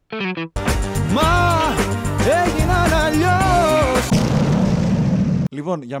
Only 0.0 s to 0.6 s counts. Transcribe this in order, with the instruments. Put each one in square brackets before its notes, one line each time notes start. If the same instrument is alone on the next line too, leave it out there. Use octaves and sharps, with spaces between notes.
[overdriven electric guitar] A3
G3
F#3
E3